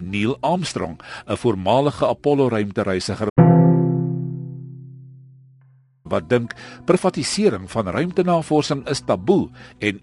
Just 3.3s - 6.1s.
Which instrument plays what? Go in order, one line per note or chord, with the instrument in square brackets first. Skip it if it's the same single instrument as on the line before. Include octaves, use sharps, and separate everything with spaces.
[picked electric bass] C3 E3 F3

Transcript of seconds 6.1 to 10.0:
wat dink privatisering van ruimtenavorsing is taboe en